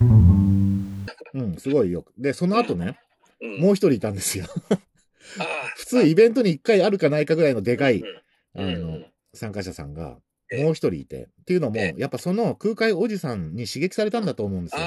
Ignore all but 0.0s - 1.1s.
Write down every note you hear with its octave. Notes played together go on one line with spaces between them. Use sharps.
B2
A2
F2
G2